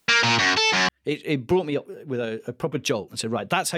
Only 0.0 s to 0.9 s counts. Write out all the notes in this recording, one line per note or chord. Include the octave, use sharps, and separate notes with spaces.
A#3
A#2
F#2
A4
F#2